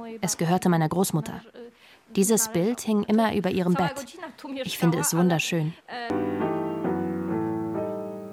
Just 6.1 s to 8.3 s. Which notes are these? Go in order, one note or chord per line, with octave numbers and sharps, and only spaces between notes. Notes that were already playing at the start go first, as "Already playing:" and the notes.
Already playing: G2 D#3 G3 B3 F#4
E3 A3 D#4 G4
F#2 E3 B3 F#4
A2 E3 A3
G3 D#4 A4 D#5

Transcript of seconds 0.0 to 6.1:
Es gehörte meiner Großmutter. Dieses Bild hing immer über ihrem Bett. Ich finde es wunderschön.